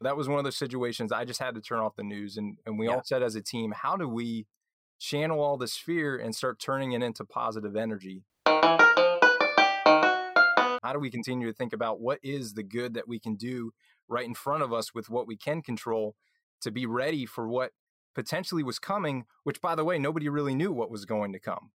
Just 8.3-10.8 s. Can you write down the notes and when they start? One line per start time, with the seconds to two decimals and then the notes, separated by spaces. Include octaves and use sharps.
8.46 D#3
8.63 E3
8.79 A#4
8.97 F3
9.22 B4
9.41 D5
9.58 G4
9.86 D#3
10.03 F#4
10.36 F5
10.57 B3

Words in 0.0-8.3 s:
That was one of those situations I just had to turn off the news. And, and we yeah. all said as a team, how do we channel all this fear and start turning it into positive energy?